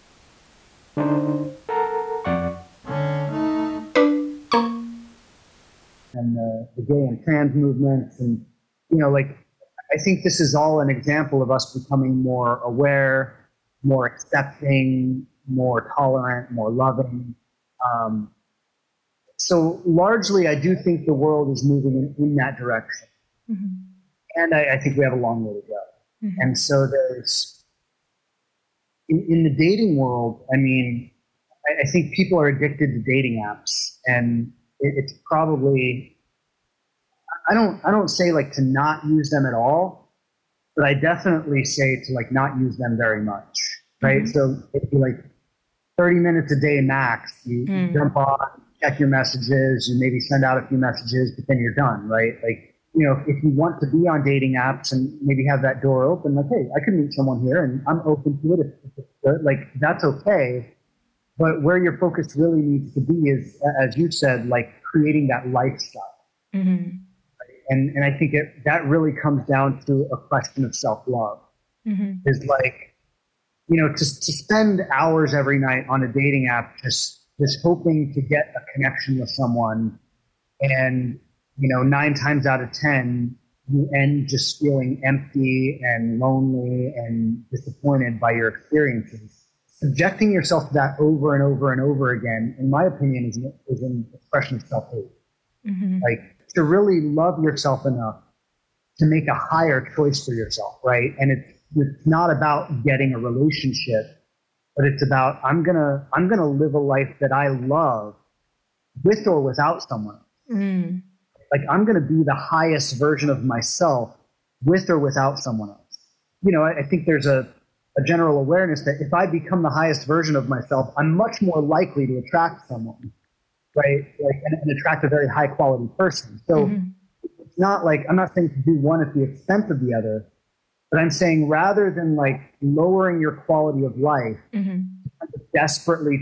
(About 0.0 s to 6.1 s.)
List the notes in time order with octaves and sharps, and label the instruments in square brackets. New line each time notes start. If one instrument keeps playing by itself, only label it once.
[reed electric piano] D3 D4 D#4 C5
A4 A#4 F#5 A#5
F2 D5 F#5 C#6
[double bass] D3 C#4
A3 D#4
[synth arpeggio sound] D4 B4
A#3 C#6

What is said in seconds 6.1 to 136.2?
and the, the gay and trans movements. And, you know, like, I think this is all an example of us becoming more aware, more accepting, more tolerant, more loving. Um, so largely, I do think the world is moving in, in that direction. Mm-hmm. And I, I, think we have a long way to go. Mm-hmm. And so there's, in, in, the dating world, I mean, I, I, think people are addicted to dating apps. And it, it's probably, I don't, I don't say like to not use them at all, but I definitely say to like not use them very much. Right. Mm-hmm. So if you like 30 minutes a day max, you, you mm. jump on, check your messages, you maybe send out a few messages, but then you're done. Right. Like, you know, if you want to be on dating apps and maybe have that door open, like, hey, I could meet someone here and I'm open to it if, if like, that's okay. But where your focus really needs to be is, as you said, like creating that lifestyle. Mm-hmm. And, and I think it, that really comes down to a question of self love. Mm-hmm. Is like, you know, to, to spend hours every night on a dating app just, just hoping to get a connection with someone and you know, nine times out of 10, you end just feeling empty and lonely and disappointed by your experiences. Subjecting yourself to that over and over and over again, in my opinion, is an, is an expression of self hate. Mm-hmm. Like to really love yourself enough to make a higher choice for yourself, right? And it's, it's not about getting a relationship, but it's about I'm gonna I'm gonna live a life that I love with or without someone. Mm like I'm going to be the highest version of myself with or without someone else. You know, I, I think there's a, a general awareness that if I become the highest version of myself, I'm much more likely to attract someone, right? Like, and, and attract a very high quality person. So mm-hmm. it's not like I'm not saying to do one at the expense of the other, but I'm saying rather than like lowering your quality of life, mm-hmm. desperately